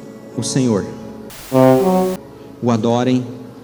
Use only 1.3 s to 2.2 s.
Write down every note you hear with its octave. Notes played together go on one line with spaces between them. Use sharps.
C3
F#3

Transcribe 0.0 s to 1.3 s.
o Senhor,